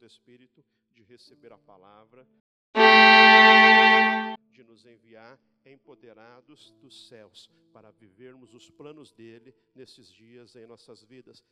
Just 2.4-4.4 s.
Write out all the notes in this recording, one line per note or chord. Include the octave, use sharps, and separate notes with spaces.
A3 G4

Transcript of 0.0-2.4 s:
Espírito, de receber a palavra,